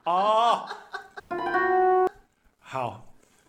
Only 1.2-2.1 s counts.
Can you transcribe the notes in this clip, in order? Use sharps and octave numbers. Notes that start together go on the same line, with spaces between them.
F4
B5
G5
F#4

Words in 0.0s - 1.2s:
哦，